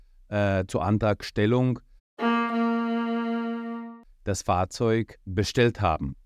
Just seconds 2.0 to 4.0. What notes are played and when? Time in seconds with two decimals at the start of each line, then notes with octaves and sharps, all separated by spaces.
2.19 A#3
2.53 A#3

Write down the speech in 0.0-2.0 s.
äh, zur Antragstellung